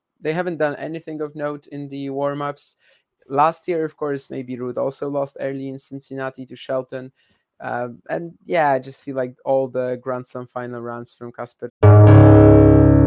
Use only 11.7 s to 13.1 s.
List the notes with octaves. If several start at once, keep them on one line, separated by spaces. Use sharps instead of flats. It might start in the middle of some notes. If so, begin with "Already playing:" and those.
G#2
C#2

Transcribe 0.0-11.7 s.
They haven't done anything of note in the warm ups. Last year, of course, maybe Ruud also lost early in Cincinnati to Shelton. Um, and yeah, I just feel like all the Grand Slam final runs from Casper